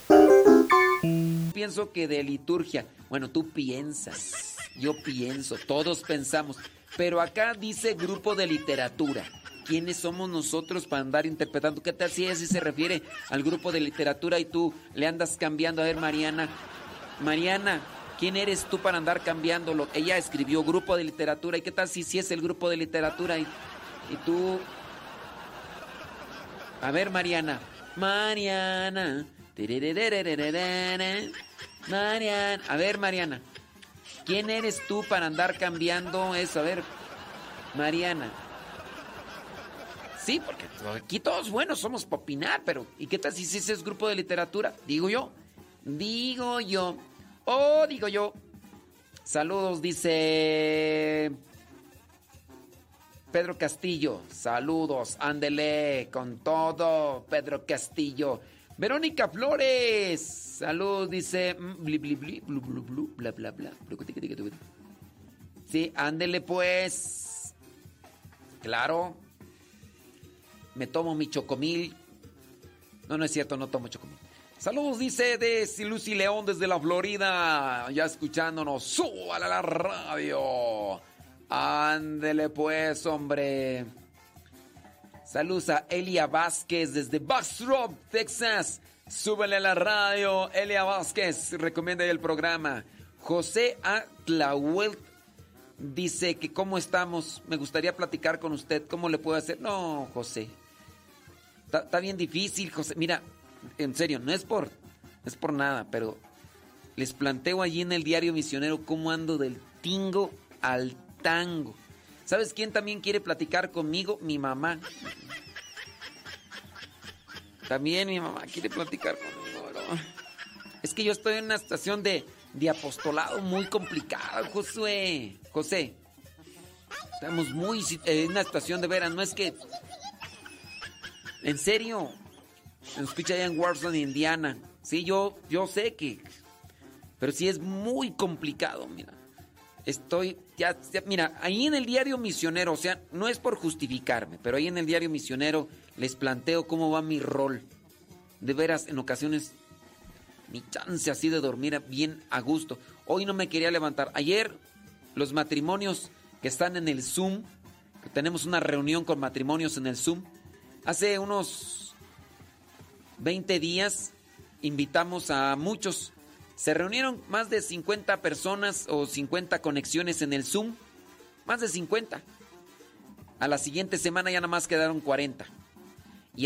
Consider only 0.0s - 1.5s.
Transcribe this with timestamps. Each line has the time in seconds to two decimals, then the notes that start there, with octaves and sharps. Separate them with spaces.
0.10 D#4 G4 G#4 D5 F5 F#5
0.26 G4 C5 D5
0.45 C4 E4 F4 G4 G#4
0.70 F#4 C6 D6 A6 C#7
1.03 E3